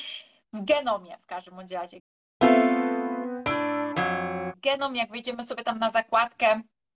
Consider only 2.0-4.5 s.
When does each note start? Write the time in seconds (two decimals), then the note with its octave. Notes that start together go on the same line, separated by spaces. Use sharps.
2.41 A3 B3 C4 F4 A4
3.46 A2 D4 E6 D7
3.96 F2 F#3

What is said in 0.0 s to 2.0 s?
w genomie w każdym razie.